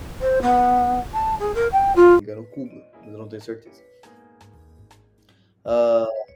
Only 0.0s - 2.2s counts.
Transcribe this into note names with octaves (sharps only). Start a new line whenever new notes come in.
C5
B3
A5
G#4
A#4
G5
F4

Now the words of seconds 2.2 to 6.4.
engano, Cuba, mas eu não tenho certeza. Uh,